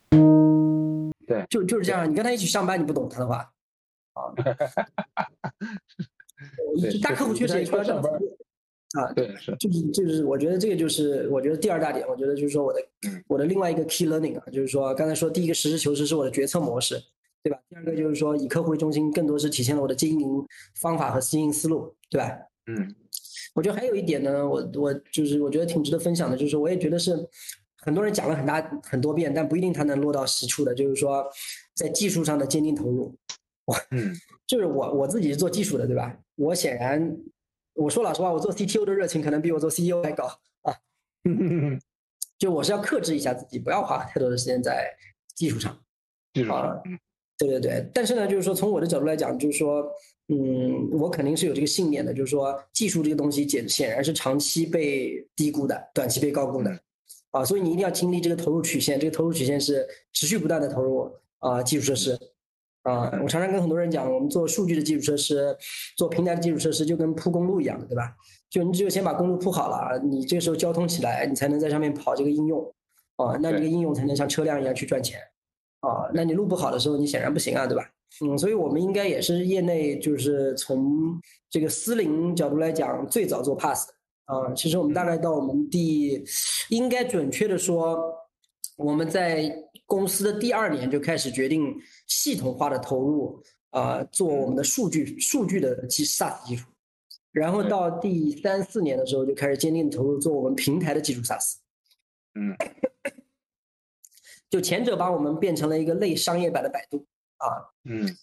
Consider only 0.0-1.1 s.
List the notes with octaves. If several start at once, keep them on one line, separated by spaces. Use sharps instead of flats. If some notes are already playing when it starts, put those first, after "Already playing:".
D#3 D#4